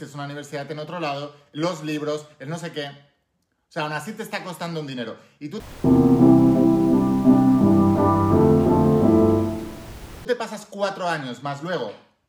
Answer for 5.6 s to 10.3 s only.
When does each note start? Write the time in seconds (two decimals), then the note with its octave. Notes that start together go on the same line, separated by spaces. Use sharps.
5.84 E2 C3 F3 A#3
6.19 C3 E3 G3 C4 E4
6.54 C3 E3 G3 C4 E4
6.89 C3 G3 D4
7.25 C3 G3 D4
7.59 G2 E3 G3 D4
7.95 G2 E3 G3 D4
8.30 F2 D3 F3 A3
8.66 F2 D3 F3 A3
9.01 G2 F3 A3 E4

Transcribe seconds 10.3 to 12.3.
te pasas cuatro años más luego